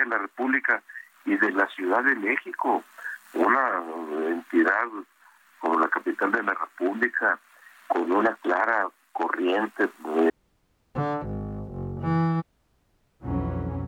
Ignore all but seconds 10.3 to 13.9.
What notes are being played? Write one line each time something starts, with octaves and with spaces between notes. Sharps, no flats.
D3
G#1
F#1
E3
B1 F2 E3 F#3 C#4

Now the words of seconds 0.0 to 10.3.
de la República y de la Ciudad de México, una entidad como la capital de la República, con una clara corriente